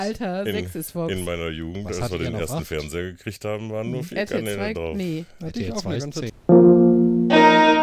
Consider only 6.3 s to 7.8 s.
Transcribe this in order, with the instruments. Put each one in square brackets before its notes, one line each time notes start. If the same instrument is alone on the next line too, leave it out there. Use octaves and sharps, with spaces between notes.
[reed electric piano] F3 A#3
[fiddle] D#4 A#4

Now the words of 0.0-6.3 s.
Alter, In- 6 ist Vox. In meiner Jugend, Was als wir den ersten acht? Fernseher gekriegt haben, waren nur vier RTL Kanäle 2, drauf. nee. Hatte ich auch 2 eine ganze 10.